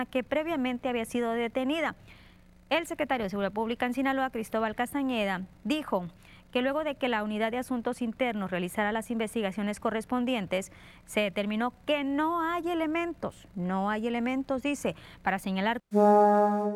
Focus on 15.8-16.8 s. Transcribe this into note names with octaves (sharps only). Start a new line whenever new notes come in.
G#3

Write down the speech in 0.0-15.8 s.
que previamente había sido detenida. El secretario de Seguridad Pública en Sinaloa, Cristóbal Castañeda, dijo que luego de que la Unidad de Asuntos Internos realizara las investigaciones correspondientes, se determinó que no hay elementos, no hay elementos, dice, para señalar